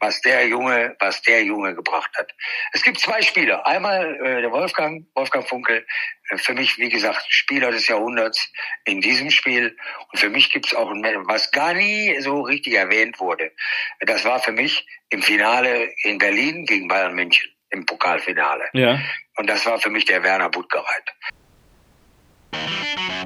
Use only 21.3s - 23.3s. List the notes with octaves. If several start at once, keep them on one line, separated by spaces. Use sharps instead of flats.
D#2
E3 G3
D4
F#3
F#2